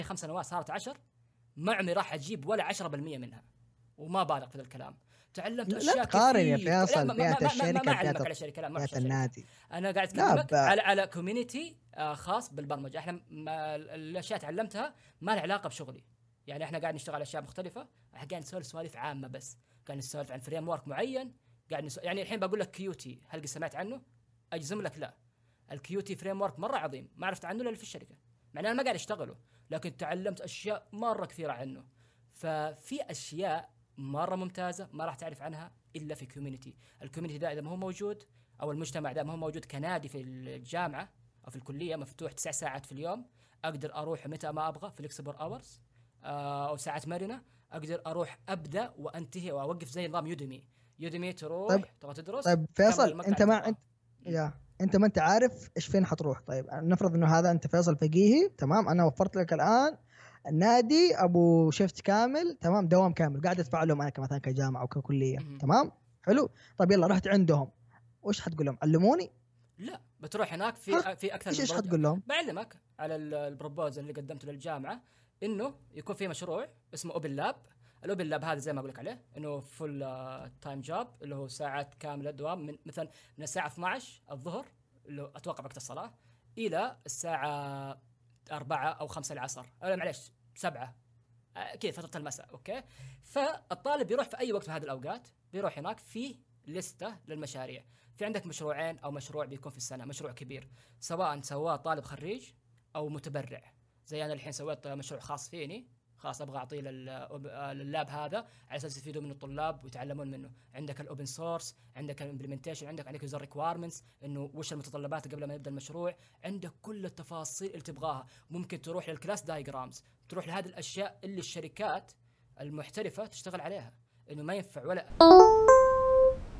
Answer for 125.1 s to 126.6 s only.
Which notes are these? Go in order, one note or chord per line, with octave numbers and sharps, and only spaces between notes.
E4
F#4
A4
C5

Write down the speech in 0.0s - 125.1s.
هي خمس سنوات صارت عشر ما عمري راح أجيب ولا 10% منها. وما بالغ في الكلام. تعلمت لا أشياء تقارن يا. لا، فيصل ما- بيئة ما- أعلمك على شركة لا ما. النادي. أنا قاعد لا، أكلمك ب- على على community خاص بالبرمجة. إحنا ما الأشياء تعلمتها ما لها علاقة بشغلي. يعني إحنا قاعد نشتغل على أشياء مختلفة. إحنا قاعد نسولف سوالف عامة بس. قاعد نسولف عن framework معين. قاعد نسولف يعني الحين بقول لك Qt. هل قد سمعت عنه؟ أجزم لك لا. ال Qt framework مرة عظيم. ما عرفت عنه إلا في الشركة. مع أنا ما قاعد أشتغله. لكن تعلمت أشياء مرة كثيرة عنه. ففي أشياء مرة ممتازة ما راح تعرف عنها إلا في community ال community ده إذا ما هو موجود أو المجتمع ده ما هو موجود كنادي في الجامعة أو في الكلية مفتوح تسع ساعات في اليوم أقدر أروح متى ما أبغى flexible hours أو ساعات مرنة أقدر أروح أبدأ وأنتهي وأوقف زي نظام Udemy. Udemy تروح طيب- تبغى تدرس طيب فيصل أنت ما. انت يا أنت ما أنت عارف إيش فين حتروح. طيب نفرض إنه هذا أنت فيصل فقيهي تمام أنا وفرت لك الآن النادي أبو shift كامل تمام؟ دوام كامل. قاعد أدفع لهم أنا كمثلا كجامعة أو ككلية. مهم. تمام؟ حلو؟ طيب يلا رحت عندهم. وش حتقول لهم علموني؟ لا بتروح هناك في ها؟ في أكثر إيش إيش. حتقول لهم بعلمك على ال- ال proposal اللي قدمته للجامعة إنه يكون في مشروع اسمه open lab ال open lab هذا زي ما أقول لك عليه إنه full-time job اللي هو ساعات كاملة دوام. من مثلا من الساعة 12 الظهر اللي أتوقع وقت الصلاة إلى الساعة 4 أو 5 العصر. أو معلش 7 آه، كذا فترة المساء okay. فالطالب بيروح في أي وقت من هذه الأوقات بيروح هناك في لستة للمشاريع. في عندك مشروعين أو مشروع بيكون في السنة مشروع كبير سواء سواه طالب خريج أو متبرع. زي أنا الحين سويت مشروع خاص فيني. خلاص أبغى أعطيه لل- لل lab هذا على أساس يستفيدوا منه الطلاب ويتعلمون منه. عندك ال open source عندك ال implementation عندك عندك user requirements إنه وش المتطلبات قبل ما يبدأ المشروع. عندك كل التفاصيل اللي تبغاها. ممكن تروح لل class diagrams تروح لهذه الأشياء اللي الشركات المحترفة تشتغل عليها. إنه ما ينفع ولا